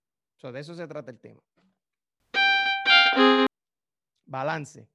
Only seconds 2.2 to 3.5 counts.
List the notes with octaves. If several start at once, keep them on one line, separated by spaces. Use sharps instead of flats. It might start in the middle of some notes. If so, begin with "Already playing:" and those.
G5
F5 G5
C4 G#4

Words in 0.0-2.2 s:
de eso se trata el tema.